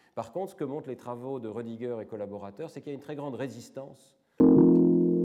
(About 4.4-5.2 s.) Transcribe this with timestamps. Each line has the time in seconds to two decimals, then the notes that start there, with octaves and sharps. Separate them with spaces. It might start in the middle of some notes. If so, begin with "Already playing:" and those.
Already playing: F3 A3 C4 D#4 A#4
4.57 F3